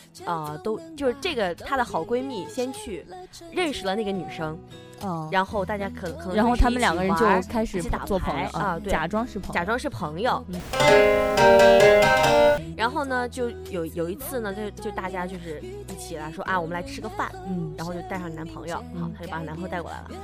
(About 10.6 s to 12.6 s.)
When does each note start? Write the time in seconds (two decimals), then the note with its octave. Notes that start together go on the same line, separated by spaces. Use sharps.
10.73 C4
10.80 D4
10.88 G#3 C4
11.37 G3 A#3
11.59 G3 A#3
11.80 G#3 C4
12.02 C4 D#4
12.17 D#4
12.23 A#3 D4